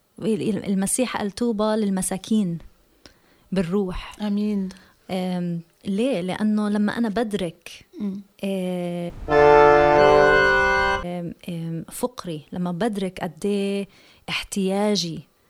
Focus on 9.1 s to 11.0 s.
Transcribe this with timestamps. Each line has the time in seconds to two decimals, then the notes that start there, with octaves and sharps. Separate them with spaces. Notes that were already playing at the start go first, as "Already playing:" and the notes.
9.29 D3 F4 A4
9.97 G3 C5 F#6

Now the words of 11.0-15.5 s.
فقري لما بدرك قد إيه احتياجي